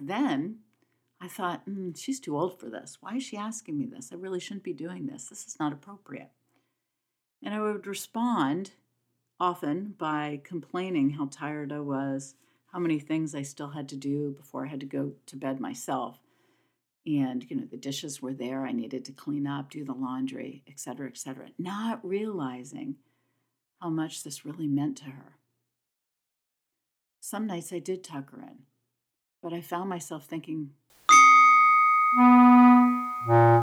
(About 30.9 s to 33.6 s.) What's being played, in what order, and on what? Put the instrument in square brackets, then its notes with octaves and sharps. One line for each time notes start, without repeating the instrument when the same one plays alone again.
[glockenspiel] D#6 C7 C#7
[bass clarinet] B3
A#2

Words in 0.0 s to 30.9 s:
then, I thought, mm, she's too old for this. Why is she asking me this? I really shouldn't be doing this. This is not appropriate. And I would respond often by complaining how tired I was, how many things I still had to do before I had to go to bed myself. And, you know, the dishes were there. I needed to clean up, do the laundry, et cetera, et cetera, not realizing how much this really meant to her. Some nights I did tuck her in, but I found myself thinking,